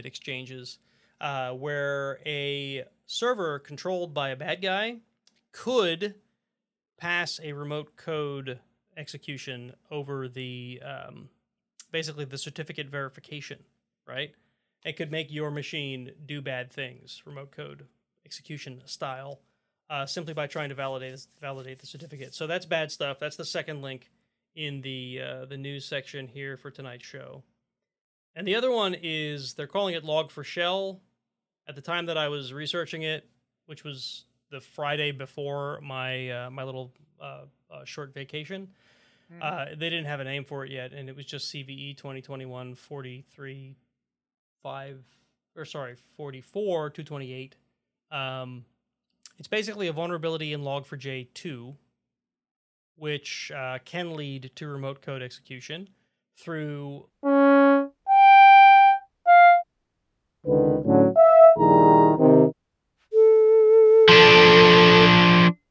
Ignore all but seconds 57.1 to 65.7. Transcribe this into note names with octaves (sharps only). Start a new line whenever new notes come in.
C#4
G5
F5
C#2 D3 D#3 B4
A2 D3 F#3 C#4
E5 F5
A#1 D#3 G3 E4 G#4 A#5
C3 D#3
A4
F3 D4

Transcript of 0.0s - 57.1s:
exchanges, uh, where a server controlled by a bad guy could pass a remote code execution over the um, basically the certificate verification, right? It could make your machine do bad things, remote code execution style, uh, simply by trying to validate validate the certificate. So that's bad stuff. That's the second link in the uh, the news section here for tonight's show. And the other one is they're calling it Log4Shell. At the time that I was researching it, which was the Friday before my uh, my little uh, uh, short vacation. Mhm. Uh, they didn't have a name for it yet, and it was just CVE 2021 43 5 or sorry 44 228. Um, it's basically a vulnerability in Log4j 2, which uh, can lead to remote code execution through